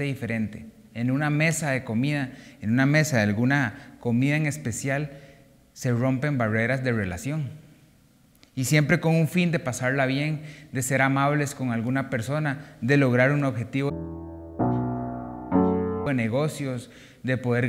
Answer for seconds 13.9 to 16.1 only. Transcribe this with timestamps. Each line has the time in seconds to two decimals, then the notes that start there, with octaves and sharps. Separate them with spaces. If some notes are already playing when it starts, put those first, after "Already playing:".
Already playing: E2 E3 D4
14.59 B1 B2 B3
15.52 F#2 F#3 A3